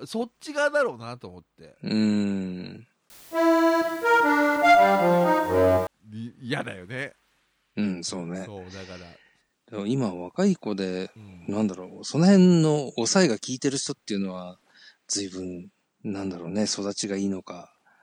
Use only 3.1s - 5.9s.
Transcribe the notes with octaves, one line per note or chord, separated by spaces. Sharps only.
E4
A#4
D4
F5
G3
F3
D#4
F#2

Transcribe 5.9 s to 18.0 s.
い嫌だよね。うん、そうね。そうだから、でも今若い子で、うん。なんだろう、その辺の抑えが効いてる人っていうのは、随分、なんだろうね、育ちがいいのか、